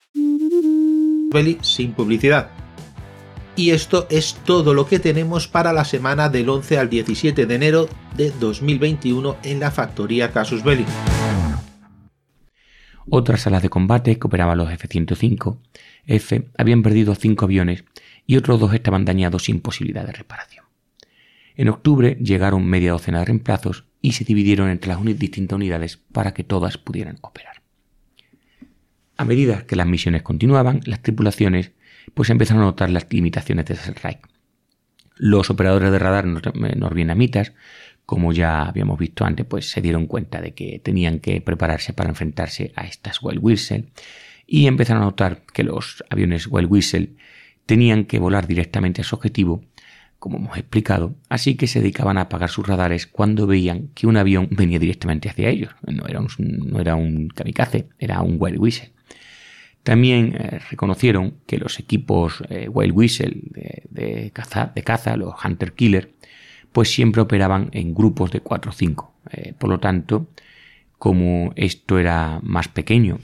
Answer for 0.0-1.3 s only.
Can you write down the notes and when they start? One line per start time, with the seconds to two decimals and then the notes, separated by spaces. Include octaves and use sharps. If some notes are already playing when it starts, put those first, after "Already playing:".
0.15 D4
0.39 D#4
0.50 F4
0.62 D#4